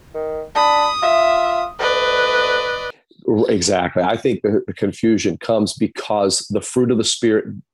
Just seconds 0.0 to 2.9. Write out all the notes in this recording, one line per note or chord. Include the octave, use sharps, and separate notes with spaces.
D#3
D4 B5 D#6
F4 E5
D2 B4 D5 D#5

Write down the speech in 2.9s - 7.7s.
exactly i think the, the confusion comes because the fruit of the spirit